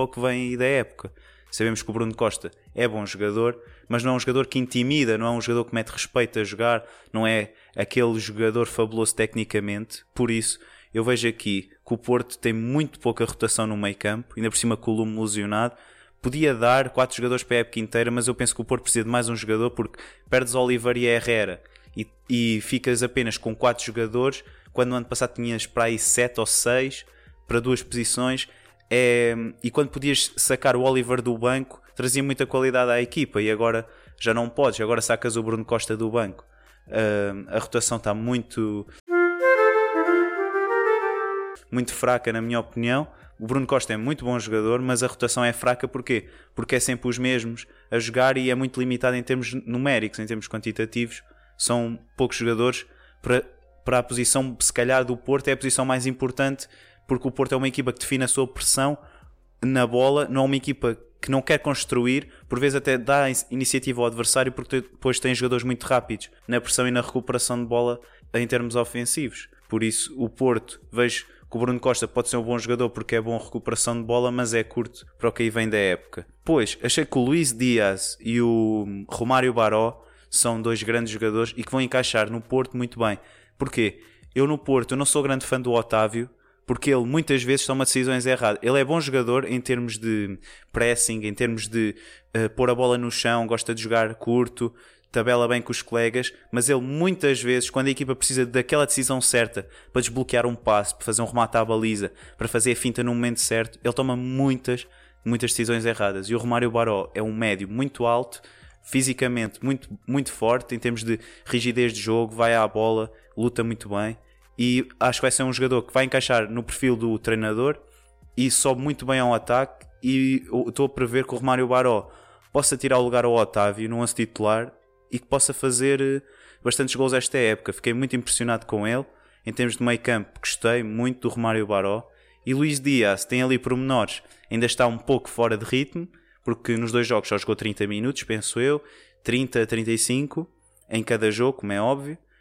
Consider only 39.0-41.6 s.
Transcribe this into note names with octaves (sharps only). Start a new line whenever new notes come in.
F4
C5
A4
A4
E4
F4
G4
G4
A#4
A4
G4